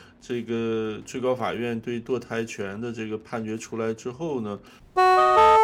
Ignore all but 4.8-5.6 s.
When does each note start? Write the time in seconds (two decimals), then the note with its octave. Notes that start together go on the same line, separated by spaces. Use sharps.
4.97 F#4
5.17 D#5
5.36 A4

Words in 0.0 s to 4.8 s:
这个最高法院对堕胎权的这个判决出来之后呢，